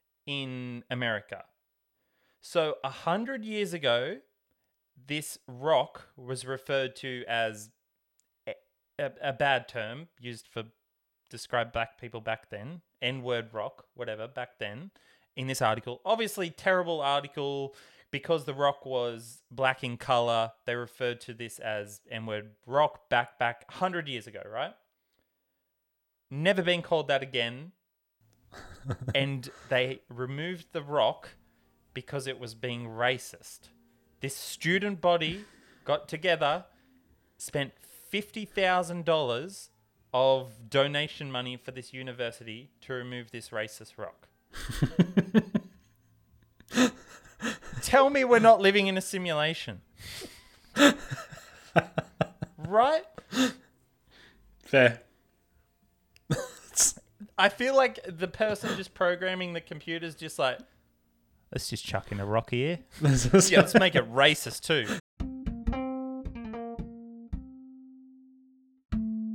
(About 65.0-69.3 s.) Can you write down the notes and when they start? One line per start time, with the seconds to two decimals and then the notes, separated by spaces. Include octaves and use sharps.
65.20 C4
65.46 A#3
65.67 A#3
65.72 C4
66.25 C4
66.35 A#3
66.44 A3
66.53 A#3
66.79 A#3
67.33 C4
68.92 A3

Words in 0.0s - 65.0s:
in America. So, a hundred years ago, this rock was referred to as a, a, a bad term used for describe black people back then, N word rock, whatever, back then, in this article. Obviously, terrible article because the rock was black in color. They referred to this as N word rock back, back 100 years ago, right? Never been called that again. and they removed the rock because it was being racist. This student body got together, spent $50,000 of donation money for this university to remove this racist rock. Tell me we're not living in a simulation. right? fair. I feel like the person just programming the computer's just like, let's just chuck in a rock here. Yeah, let's make it racist too.